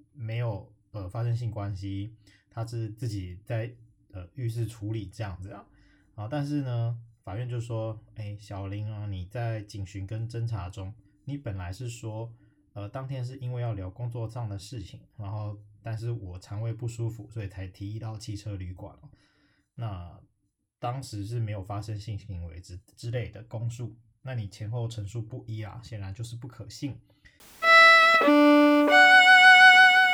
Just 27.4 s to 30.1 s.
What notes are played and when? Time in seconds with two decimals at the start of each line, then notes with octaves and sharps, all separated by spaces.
27.65 E5
28.23 D4
28.90 F#5